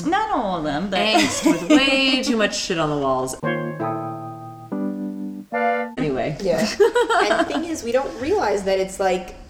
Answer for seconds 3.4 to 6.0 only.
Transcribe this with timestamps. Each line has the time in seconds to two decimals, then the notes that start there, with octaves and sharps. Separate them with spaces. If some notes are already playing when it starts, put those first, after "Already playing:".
3.43 D#3 A#3 F4 C5 C#5
3.80 A#2 E4 A4 G5 D#6
4.72 G3 B3 D4
5.52 A#3 B4 D5 F5 A5